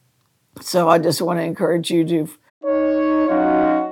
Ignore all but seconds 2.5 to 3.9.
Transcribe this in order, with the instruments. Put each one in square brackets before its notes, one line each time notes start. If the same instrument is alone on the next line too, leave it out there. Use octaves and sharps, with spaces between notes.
[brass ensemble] D#4 C#5
F#3 C#4 D#4 F4 F#4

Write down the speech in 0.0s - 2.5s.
So I just want to encourage you to